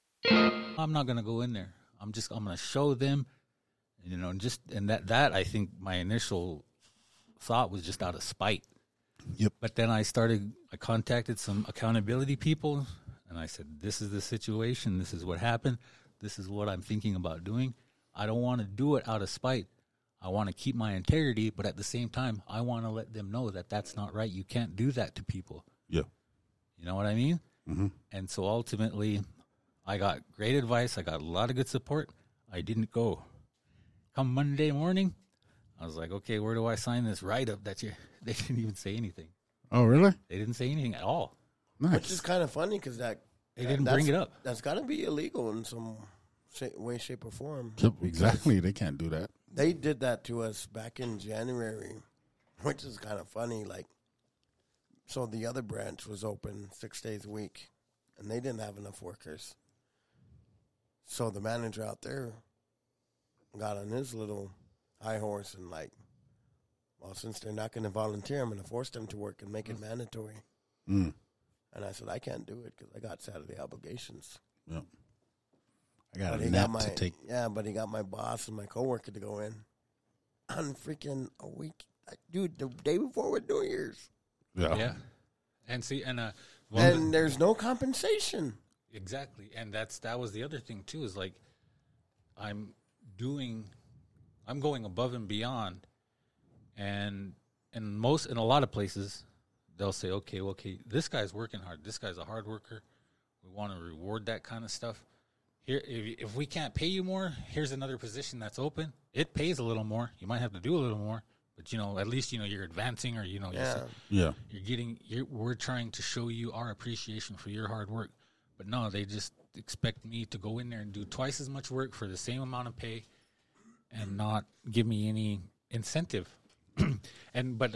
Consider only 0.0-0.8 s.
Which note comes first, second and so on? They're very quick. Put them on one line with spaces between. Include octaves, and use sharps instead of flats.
A#4 C5 A3 F4 D#5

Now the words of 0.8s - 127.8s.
I'm not going to go in there. I'm just I'm going to show them, you know, and just and that that I think my initial thought was just out of spite. Yep. But then I started, I contacted some accountability people and I said, this is the situation. This is what happened. This is what I'm thinking about doing. I don't want to do it out of spite. I want to keep my integrity, but at the same time, I want to let them know that that's not right. You can't do that to people. Yeah. You know what I mean? Mm-hmm. And so ultimately, I got great advice. I got a lot of good support. I didn't go. Come Monday morning, I was like, okay, where do I sign this write up that you? They didn't even say anything. Oh, really? They didn't say anything at all. Nice. Which is kind of funny because that They didn't bring it up. That's got to be illegal in some sha- way, shape, or form. Yep, exactly. They can't do that. They did that to us back in January, which is kind of funny. Like, so the other branch was open six days a week, and they didn't have enough workers. So the manager out there got on his little high horse and like, well, since they're not going to volunteer, I'm going to force them to work and make it mandatory. Mm. And I said, I can't do it because I got Saturday obligations. Yep. I got But a nap got my to take. yeah, but he got my boss and my coworker to go in on freaking a week, dude. The day before with New Year's, Yeah. Yeah. And see, and uh, well, and there's no compensation. Exactly, and that's that was the other thing too. Is like I'm doing, I'm going above and beyond, and in most in a lot of places, they'll say, okay, well, okay, this guy's working hard. This guy's a hard worker. We want to reward that kind of stuff. Here, if if we can't pay you more, here's another position that's open. It pays a little more. You might have to do a little more, but you know, at least you know you're advancing, or you know, you're, Yeah. Yeah. you're getting you're, we're trying to show you our appreciation for your hard work but no they just expect me to go in there and do twice as much work for the same amount of pay and not give me any incentive and but